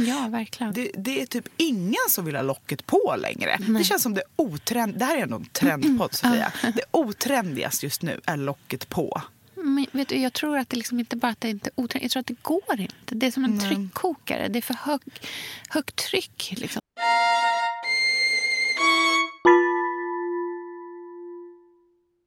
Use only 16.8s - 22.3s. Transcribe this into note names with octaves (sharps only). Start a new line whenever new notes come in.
F5 A#5
C7
E4 C#6
F4 A5 B5 A6 B6